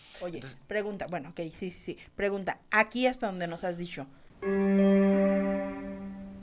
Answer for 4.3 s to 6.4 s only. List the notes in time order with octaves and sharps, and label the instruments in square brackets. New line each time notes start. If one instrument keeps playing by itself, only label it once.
[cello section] G3 [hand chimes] G4
[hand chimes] D5
C#4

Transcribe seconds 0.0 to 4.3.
Oye, pregunta, bueno, ok, sí, sí, sí. Pregunta, aquí hasta donde nos has dicho,